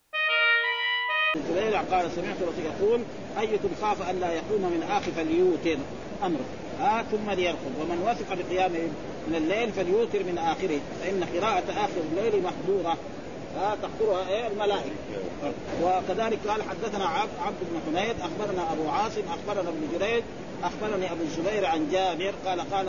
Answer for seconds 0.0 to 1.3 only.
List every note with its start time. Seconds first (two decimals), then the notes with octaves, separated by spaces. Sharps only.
0.14 D#5
0.29 A#4
0.64 B5
1.09 D#5